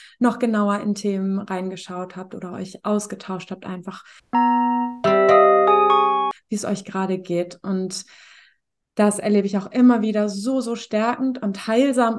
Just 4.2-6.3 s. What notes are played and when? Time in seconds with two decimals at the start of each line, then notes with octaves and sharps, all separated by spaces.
4.33 B3 A#5
5.04 G3 C4 E5 E6
5.29 C4 D#5 F5 D#6
5.67 G#4 G#5 D#6
5.90 G#5 C#6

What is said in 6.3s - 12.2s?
wie es euch gerade geht. Und das erlebe ich auch immer wieder so, so stärkend und heilsam.